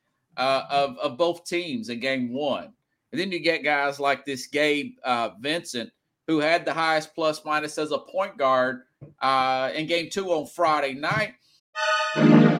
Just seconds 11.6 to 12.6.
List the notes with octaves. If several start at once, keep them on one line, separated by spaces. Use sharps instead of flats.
D#5 A5 D#6 F#6
D#3 F3 G#3 A#3 D4